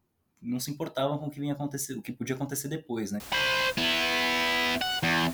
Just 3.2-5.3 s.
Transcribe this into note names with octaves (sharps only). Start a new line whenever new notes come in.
C5 B5
B3 E4
F#5
E2